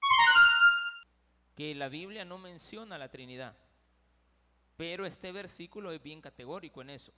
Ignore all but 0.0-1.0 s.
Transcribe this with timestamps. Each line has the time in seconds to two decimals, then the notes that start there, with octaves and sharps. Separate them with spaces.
0.02 C#6
0.10 C6
0.18 A#5
0.26 F#6
0.34 F6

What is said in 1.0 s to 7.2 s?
que la Biblia no menciona la Trinidad, pero este versículo es bien categórico en eso.